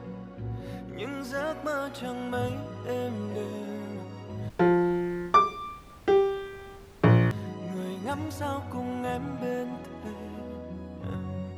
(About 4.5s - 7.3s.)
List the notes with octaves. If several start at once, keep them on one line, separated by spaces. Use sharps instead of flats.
F3
D6
G4
A#1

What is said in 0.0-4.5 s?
Những giấc mơ chẳng mấy êm đềm